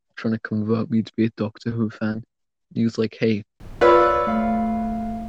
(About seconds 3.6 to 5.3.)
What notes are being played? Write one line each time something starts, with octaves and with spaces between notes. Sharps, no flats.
F4 B4 C#5 D5 E6
A3 F5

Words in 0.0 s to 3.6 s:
trying to convert me to be a Doctor Who fan. He was like, "Hey,